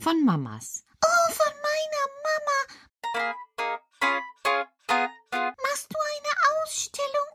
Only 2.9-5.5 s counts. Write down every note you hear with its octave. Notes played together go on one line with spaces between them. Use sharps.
A#5
A#3 D#4 B5
G#4
A#3 D#4 G#4
C#4 F4 G#4 B5
C#4 F4 G#4
B3 F4 G#4 A#5
B3 F4 G#4